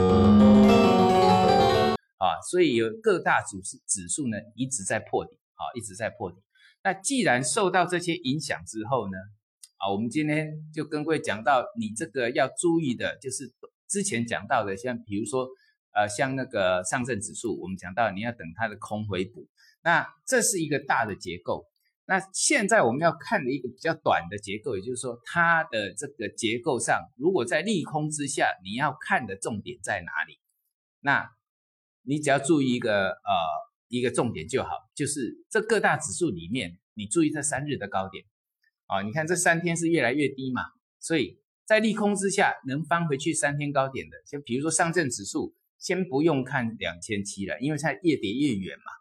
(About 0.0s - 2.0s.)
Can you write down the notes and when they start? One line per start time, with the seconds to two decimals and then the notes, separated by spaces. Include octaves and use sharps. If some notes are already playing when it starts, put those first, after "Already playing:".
Already playing: F#2
0.10 C#2
0.24 C#2
0.40 C3
0.55 C3
0.64 F5
0.69 A#3 E5
0.84 F#3
0.99 F#3
1.09 C#5
1.15 F#3
1.22 G#4
1.29 F#3 A4
1.43 D2 G4
1.59 D2 F4
1.69 A3 F#4